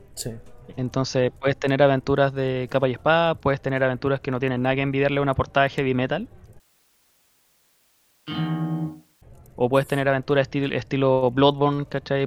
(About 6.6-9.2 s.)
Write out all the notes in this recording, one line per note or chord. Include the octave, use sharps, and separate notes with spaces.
E2 G#2 D#3